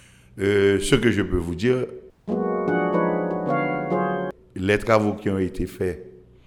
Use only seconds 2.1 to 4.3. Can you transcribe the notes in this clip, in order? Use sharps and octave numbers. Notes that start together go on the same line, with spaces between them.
F#3 G#3 A#3 B3 F#4
F3 D4 F#4 G#4 F#5
F3 G#3 D#4 B4 C#5
F#4
D3 B3 C#5 F5
F#3 F4 G#4 C5 C#5